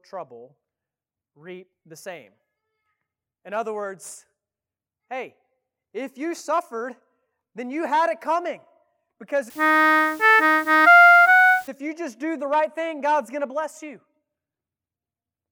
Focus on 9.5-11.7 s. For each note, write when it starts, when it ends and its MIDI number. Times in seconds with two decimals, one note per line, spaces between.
9.58 10.15 63
10.21 10.39 69
10.41 10.59 63
10.67 10.85 63
10.86 11.22 77
11.27 11.55 78